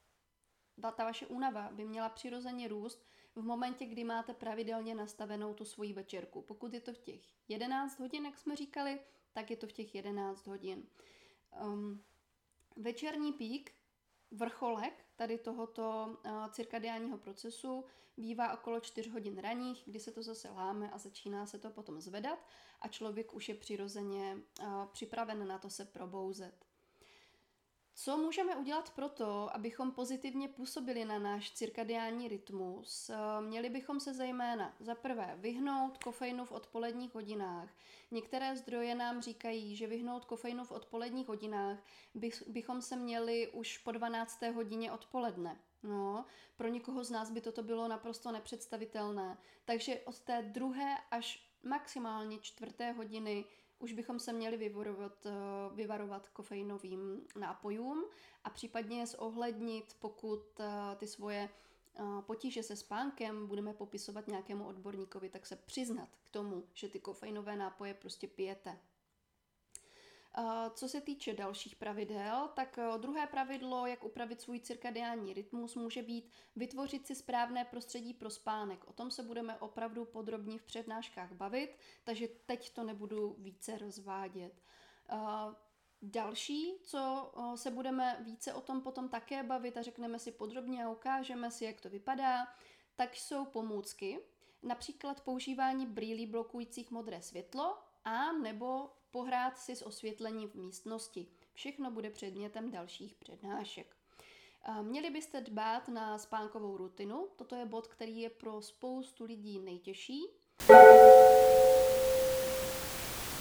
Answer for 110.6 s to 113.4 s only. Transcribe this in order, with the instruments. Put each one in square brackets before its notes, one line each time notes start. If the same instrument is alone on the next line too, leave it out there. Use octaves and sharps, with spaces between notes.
[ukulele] A4 B4 F#5 [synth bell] C5